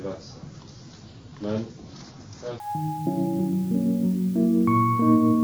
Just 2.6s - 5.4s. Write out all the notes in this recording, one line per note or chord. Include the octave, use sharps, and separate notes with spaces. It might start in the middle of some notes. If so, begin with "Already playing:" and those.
Already playing: G#5
D#3
F#3 C#4 E4
F#3
A#3 C#4
F#3
A#3 E4
A#2 C#6
A#3 D#4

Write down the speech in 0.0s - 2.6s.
verset. Men her